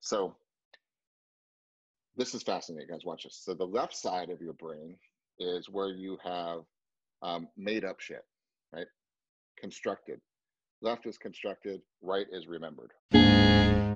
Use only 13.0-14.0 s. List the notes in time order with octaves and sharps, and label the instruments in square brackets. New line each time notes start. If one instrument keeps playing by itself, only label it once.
[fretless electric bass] D1 A#3 D4 [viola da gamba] G#2 [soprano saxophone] G#4